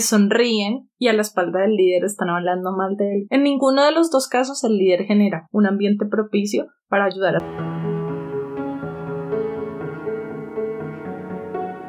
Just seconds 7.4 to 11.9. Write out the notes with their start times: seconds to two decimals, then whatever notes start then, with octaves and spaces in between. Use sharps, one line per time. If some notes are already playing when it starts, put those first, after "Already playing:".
Already playing: E2 E3
7.58 E3
7.83 G#3
8.08 C#3
8.32 C#3
8.57 C#4
8.82 E2
9.07 C#3
9.32 A3
9.56 C#3
9.81 D#3
10.06 A3
10.30 D#3
10.56 A3
10.80 D#3
11.05 F#3
11.30 F#3
11.54 F#4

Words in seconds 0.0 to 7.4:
sonríen y a la espalda del líder están hablando mal de él. En ninguno de los dos casos el líder genera un ambiente propicio para ayudar a